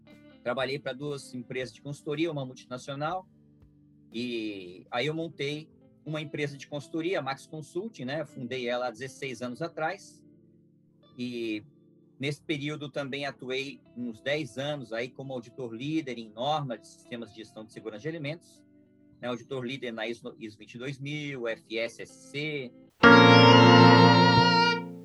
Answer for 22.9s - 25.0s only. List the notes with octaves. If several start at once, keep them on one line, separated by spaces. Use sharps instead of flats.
A#2 F3 A#3 C4 C#4 A4 A#4